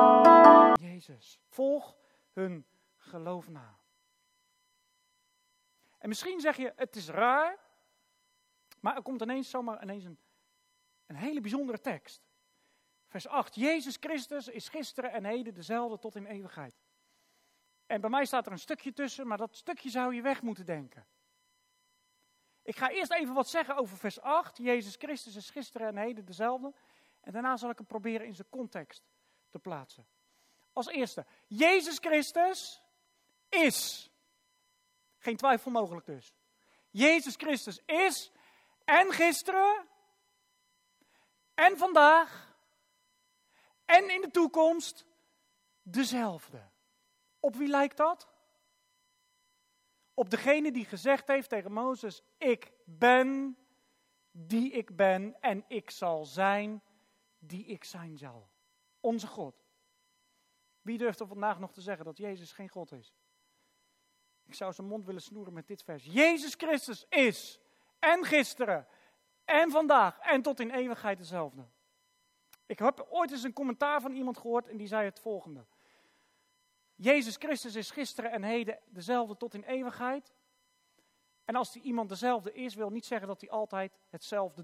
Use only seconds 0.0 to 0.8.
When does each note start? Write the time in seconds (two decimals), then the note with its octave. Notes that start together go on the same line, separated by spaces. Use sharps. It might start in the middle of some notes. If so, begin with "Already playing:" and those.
Already playing: A3 B3 D4
0.25 E4
0.44 D4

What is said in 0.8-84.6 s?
Jezus. Volg hun geloof na. En misschien zeg je, het is raar, maar er komt ineens zomaar ineens een, een hele bijzondere tekst. Vers 8, Jezus Christus is gisteren en heden dezelfde tot in eeuwigheid. En bij mij staat er een stukje tussen, maar dat stukje zou je weg moeten denken. Ik ga eerst even wat zeggen over vers 8. Jezus Christus is gisteren en heden dezelfde. En daarna zal ik het proberen in zijn context te plaatsen. Als eerste, Jezus Christus is. Geen twijfel mogelijk dus. Jezus Christus is en gisteren en vandaag en in de toekomst dezelfde. Op wie lijkt dat? Op degene die gezegd heeft tegen Mozes: Ik ben die ik ben en ik zal zijn die ik zijn zal. Onze God. Wie durft er vandaag nog te zeggen dat Jezus geen God is? Ik zou zijn mond willen snoeren met dit vers. Jezus Christus is en gisteren en vandaag en tot in eeuwigheid dezelfde. Ik heb ooit eens een commentaar van iemand gehoord en die zei het volgende. Jezus Christus is gisteren en heden dezelfde tot in eeuwigheid. En als die iemand dezelfde is, wil niet zeggen dat hij altijd hetzelfde